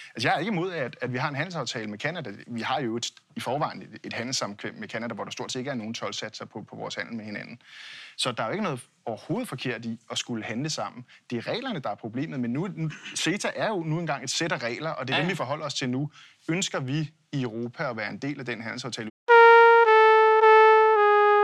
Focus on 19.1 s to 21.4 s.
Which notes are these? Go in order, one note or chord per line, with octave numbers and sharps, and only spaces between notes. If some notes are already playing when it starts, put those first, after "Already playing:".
A#4
A4
A4
G#4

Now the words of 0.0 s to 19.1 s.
altså, jeg er ikke imod, at, at vi har en handelsaftale med Kanada. Vi har jo et, i forvejen et, et handelssamkvem med Kanada, hvor der stort set ikke er nogen tolvsatser på, på vores handel med hinanden. Så der er jo ikke noget overhovedet forkert i at skulle handle sammen. Det er reglerne, der er problemet, men nu, CETA er jo nu engang et sæt af regler, og det er Ja, dem, vi forholder os til nu. Ønsker vi i Europa at være en del af den handelsaftale?